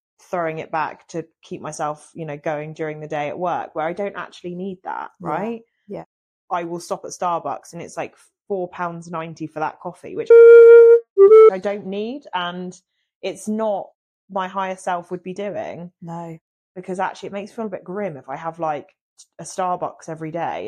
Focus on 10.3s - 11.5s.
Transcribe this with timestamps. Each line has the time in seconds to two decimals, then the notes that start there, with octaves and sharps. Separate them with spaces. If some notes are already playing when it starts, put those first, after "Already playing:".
Already playing: A#4
11.18 G4
11.29 A4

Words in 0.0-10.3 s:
throwing it back to keep myself, you know, going during the day at work where I don't actually need that, Yeah. right? Yeah. I will stop at Starbucks and it's like four pounds ninety for that coffee, which